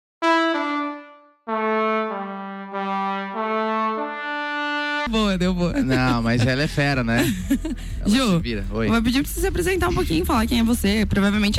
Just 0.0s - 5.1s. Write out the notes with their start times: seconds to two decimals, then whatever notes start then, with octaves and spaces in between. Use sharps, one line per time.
0.22 E4
0.54 D4
1.48 A3
2.11 G3
2.73 G3
3.36 A3
3.98 D4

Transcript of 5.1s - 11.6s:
boa, deu boa. Não, mas ela é fera, né? Ela Ju. Eu vou pedir pra você se apresentar um pouquinho, falar quem é você. Provavelmente